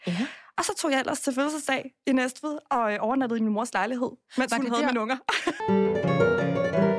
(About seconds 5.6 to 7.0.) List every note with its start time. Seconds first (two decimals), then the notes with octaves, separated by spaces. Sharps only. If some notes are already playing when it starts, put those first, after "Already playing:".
Already playing: A4
5.68 G3
5.85 E2
5.95 D5
6.03 C#3 F3 C#5
6.20 E2 A#4
6.37 C#3 F3 D5
6.55 F2 C#5
6.64 D5
6.73 E3 C#5
6.77 G3
6.82 A#4